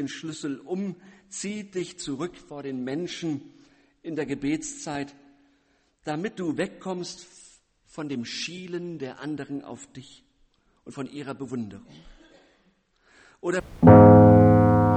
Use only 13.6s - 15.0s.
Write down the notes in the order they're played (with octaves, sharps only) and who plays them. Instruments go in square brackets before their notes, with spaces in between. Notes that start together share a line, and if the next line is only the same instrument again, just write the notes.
[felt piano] E2 G#2